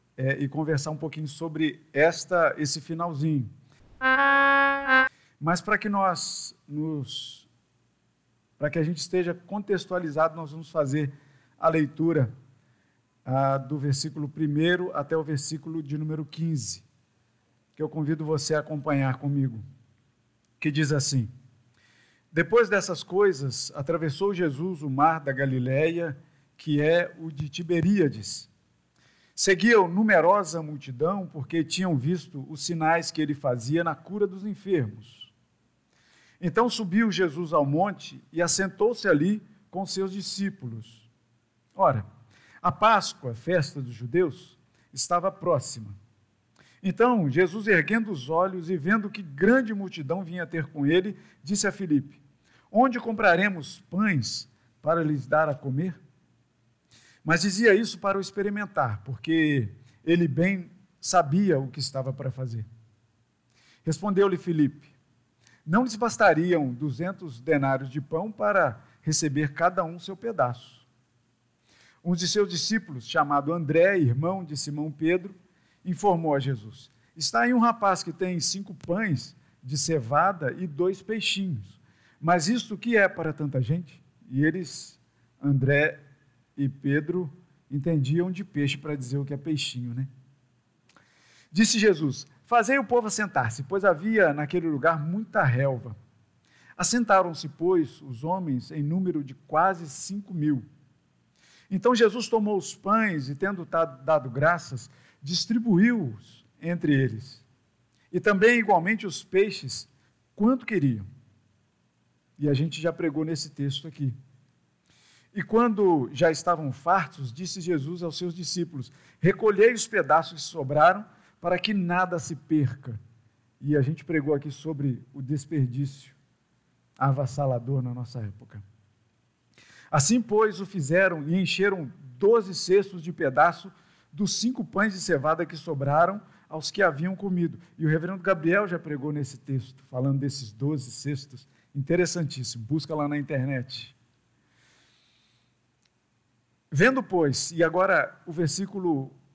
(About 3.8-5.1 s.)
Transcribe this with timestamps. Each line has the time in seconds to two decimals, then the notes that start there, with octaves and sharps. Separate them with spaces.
4.03 C4
4.17 C#4
4.88 C4